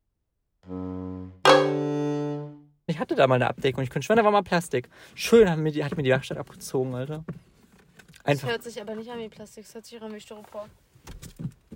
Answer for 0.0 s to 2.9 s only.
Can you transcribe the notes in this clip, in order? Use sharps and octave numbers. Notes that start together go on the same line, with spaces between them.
F#2
D3 G4 C5 C#5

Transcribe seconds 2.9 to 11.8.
ich hatte da mal eine Abdeckung. Ich könnte schwören, da war mal Plastik. Schön haben mir die, hat mir die Werkstatt abgezogen, Alter. Das Einfach. hört sich aber nicht an wie Plastik, es hört sich an wie Styropor.